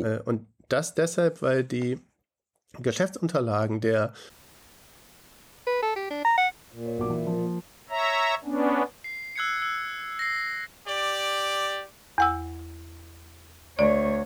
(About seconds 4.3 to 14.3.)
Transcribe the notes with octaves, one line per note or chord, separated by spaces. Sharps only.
B4
A4
G4
D4
A#5
F#5
A#2
C#5
B1 D6
E3
F3 A#3
C#5 E5 A#5
B3 C#4 D4
C7
E6 F#6 G#6 C7 C#7
E6 G#6 C#7
A#6 C7
G4 D5
E2 F#5 E6
D2 C#5 D5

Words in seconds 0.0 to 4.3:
Äh, und das deshalb, weil die Geschäftsunterlagen der